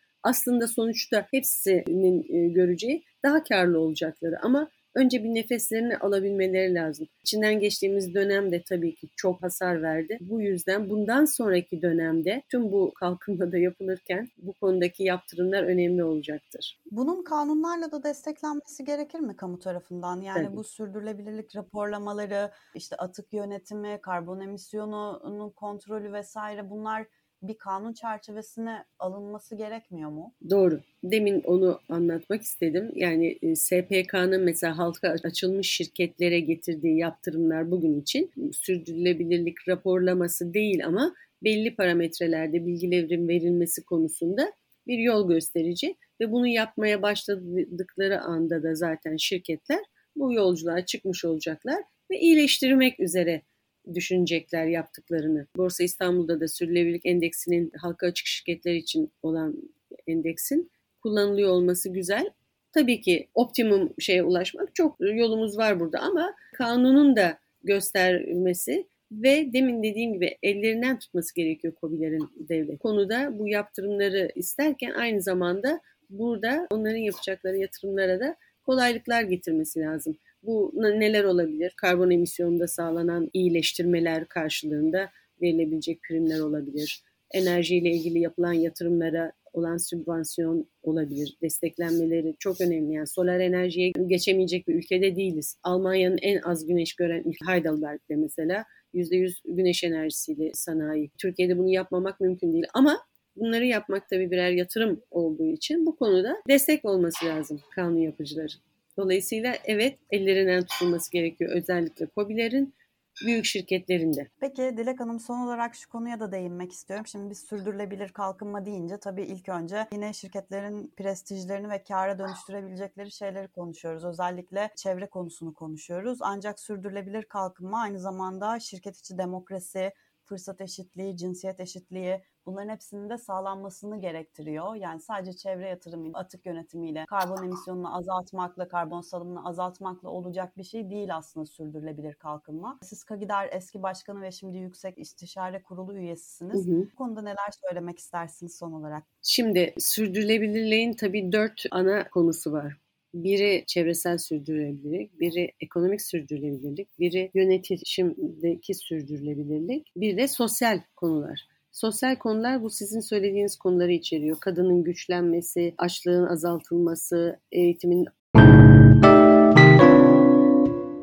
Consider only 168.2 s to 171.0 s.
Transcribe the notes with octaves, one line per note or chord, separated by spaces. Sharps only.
B1 A2 C#3 D#4 G#4 G6
A3 D#4 G4 D5 E5
C3 D#3 G4 B6
C4 D4 F4 B4 C#5